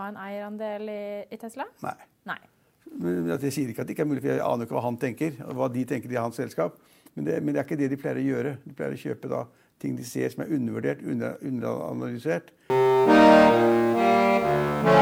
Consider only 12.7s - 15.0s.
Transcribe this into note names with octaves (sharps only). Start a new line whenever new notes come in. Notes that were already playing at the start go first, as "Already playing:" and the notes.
Already playing: C3
D#3 G3 A#3 D#4
A#2
G3 A#3
D2
D3 F3 A3 C#4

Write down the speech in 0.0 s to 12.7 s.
ha en eierandel i, i Tesla? nei. Nei. Jeg sier ikke at det ikke er mulig, for jeg aner ikke hva han tenker. og hva de tenker i hans selskap. Men det, men det er ikke det de pleier å gjøre. De pleier å kjøpe da ting de ser som er undervurdert, under- underanalysert,